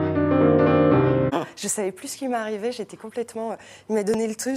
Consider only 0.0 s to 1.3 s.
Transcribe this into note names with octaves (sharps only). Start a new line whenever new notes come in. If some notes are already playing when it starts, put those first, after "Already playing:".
Already playing: F#2 D#3 D#4
D4
C4
F#2 D#3 A#3
D4
C4
C2 C3 D#3 C4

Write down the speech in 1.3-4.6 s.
je savais plus ce qui m'arrivait. J'étais complètement. Il m'a donné le truc.